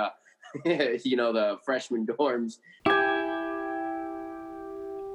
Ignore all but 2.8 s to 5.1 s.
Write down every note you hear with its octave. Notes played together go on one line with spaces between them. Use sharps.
E4 G4 G5 G#5